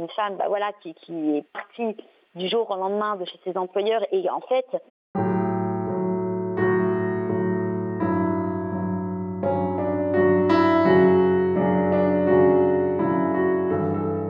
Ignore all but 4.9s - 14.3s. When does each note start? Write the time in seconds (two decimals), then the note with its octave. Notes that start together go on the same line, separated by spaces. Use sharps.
5.15 A2 F#3 G4
5.86 A2 F#3
6.57 A2 F#3 F#4
7.29 A2 F#3
8.00 G2 F#3 E4
8.72 G2 F#3
9.42 G2 F#3 C#4
9.78 D4
10.14 G2 F#3 F#4
10.49 E4
10.85 F#2 C#3 F#3 F#4
11.56 F#2 C#3 F#3 D4
11.92 D4
12.27 F#2 C#3 F#3 F#4
12.99 F#2 C#3 F#3 E4
13.34 F#4
13.70 G2 E3 G3 A4
13.94 A4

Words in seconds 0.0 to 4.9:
une femme bah, voilà, qui, qui est partie du jour au lendemain de chez ses employeurs et en fait